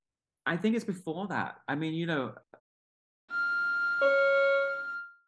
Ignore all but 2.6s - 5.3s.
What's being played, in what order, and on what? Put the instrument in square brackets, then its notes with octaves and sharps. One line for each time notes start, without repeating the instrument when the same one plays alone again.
[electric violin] F6
[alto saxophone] C#5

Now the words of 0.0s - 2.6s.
I think it's before that. I mean, you know,